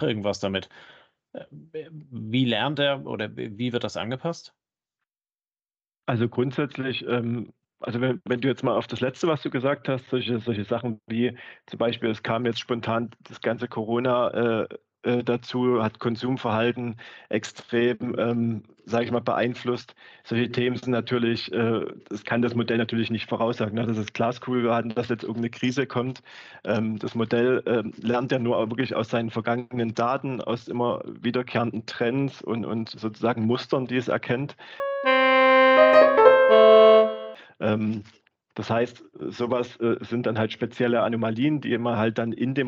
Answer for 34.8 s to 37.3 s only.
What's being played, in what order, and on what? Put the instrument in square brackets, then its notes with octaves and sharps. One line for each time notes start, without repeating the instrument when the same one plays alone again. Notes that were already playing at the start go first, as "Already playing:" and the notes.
Already playing: [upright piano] C#5
[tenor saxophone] C4
[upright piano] D#5
D#5
C#5
A4
C5
[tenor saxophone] A3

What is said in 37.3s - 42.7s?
Ähm, das heißt, sowas äh, sind dann halt spezielle Anomalien, die man halt dann in dem